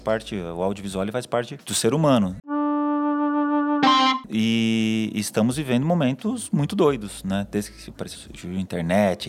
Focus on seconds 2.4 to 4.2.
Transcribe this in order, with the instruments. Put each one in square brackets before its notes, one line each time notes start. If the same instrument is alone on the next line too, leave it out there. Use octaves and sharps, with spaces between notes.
[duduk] D4
[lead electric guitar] C4 C6